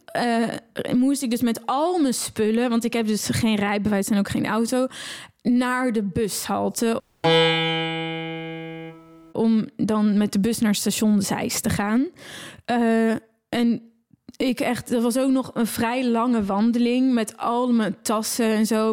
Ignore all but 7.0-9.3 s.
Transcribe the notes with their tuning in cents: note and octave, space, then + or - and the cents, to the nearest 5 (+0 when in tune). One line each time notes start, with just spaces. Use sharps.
E3 -20